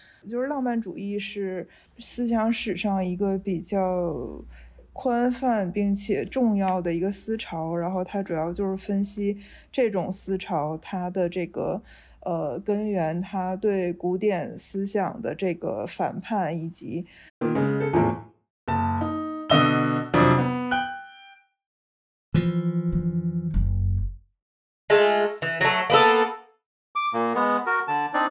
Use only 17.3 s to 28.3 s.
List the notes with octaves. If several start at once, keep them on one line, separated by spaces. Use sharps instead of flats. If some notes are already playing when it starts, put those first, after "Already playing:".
A#2 D#3
C#3 G#3
A4
E2 A2 F3
F#1 A5
D#4
B2 D3 D#5 E6 G7
F2 C3 F3 F#3 D4
B3
G5 F#6
E3 F3
F2 D3
F#1
G#3 A3 F4
E3
F#3 A3
A#3 B3 A4
D6
A#2 A#3
G#3 B3
F#4 A#4
D3 A5
C4 D4 D#4 D5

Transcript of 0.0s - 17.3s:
就是浪漫主义是思想史上一个比较宽泛并且重要的一个思潮，然后它主要就是分析这种思潮它的这个。呃，根源它对古典思想的这个反叛，以及